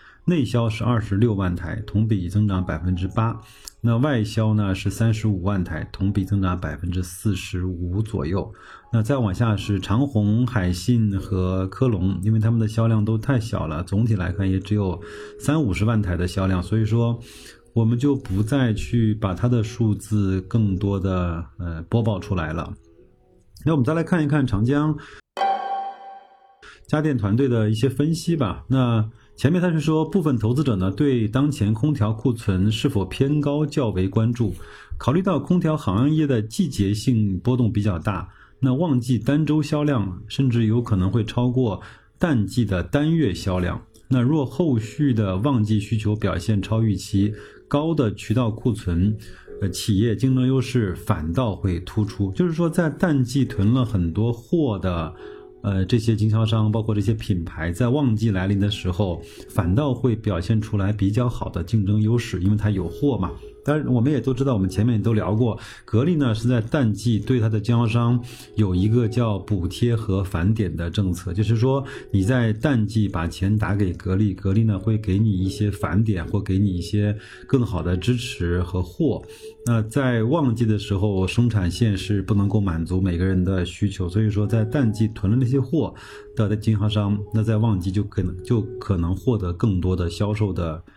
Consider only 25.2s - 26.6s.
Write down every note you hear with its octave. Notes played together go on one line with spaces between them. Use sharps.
B4 C#5 G5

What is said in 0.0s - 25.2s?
内销是二十六万台，同比增长百分之八。那外销呢是三十五万台，同比增长百分之四十五左右。那再往下是长虹、海信和科龙，因为他们的销量都太小了，总体来看也只有三五十万台的销量，所以说我们就不再去把它的数字更多的呃播报出来了。那我们再来看一看长江